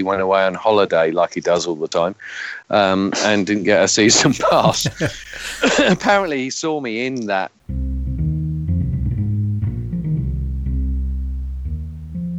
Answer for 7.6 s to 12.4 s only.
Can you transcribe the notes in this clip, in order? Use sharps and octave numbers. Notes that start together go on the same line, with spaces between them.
C2 C3
C3
D#2 D#3
F2 F3
C2 C3
C2 C3
G#2
A#2
G#2
G#2
A#1 A#2
F3
D#3
C2 C3
C2 C3
D#2 D#3
F3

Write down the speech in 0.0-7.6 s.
went away on holiday like he does all the time, um, and didn't get a season pass. Apparently, he saw me in that